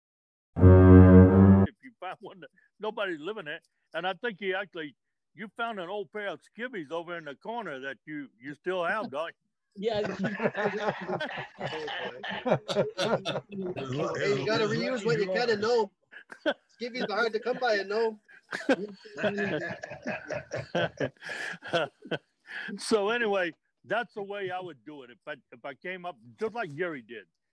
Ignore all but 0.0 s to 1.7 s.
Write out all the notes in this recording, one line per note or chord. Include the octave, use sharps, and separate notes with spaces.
F#2
G2